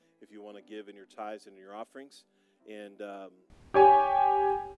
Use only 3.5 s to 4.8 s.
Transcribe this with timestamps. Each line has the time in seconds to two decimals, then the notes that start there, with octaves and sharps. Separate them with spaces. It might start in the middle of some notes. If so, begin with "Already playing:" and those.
3.74 G4 C#5 G#5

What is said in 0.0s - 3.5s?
if you want to give in your tithes and your offerings. And um,